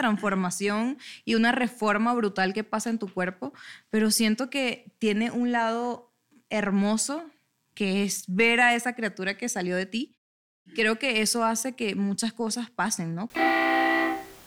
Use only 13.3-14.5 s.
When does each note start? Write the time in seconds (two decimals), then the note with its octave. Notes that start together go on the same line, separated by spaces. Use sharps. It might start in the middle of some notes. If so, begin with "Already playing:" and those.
13.36 E4 G4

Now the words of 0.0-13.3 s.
transformación y una reforma brutal que pasa en tu cuerpo, pero siento que tiene un lado hermoso, que es ver a esa criatura que salió de ti creo que eso hace que muchas cosas pasen, ¿no?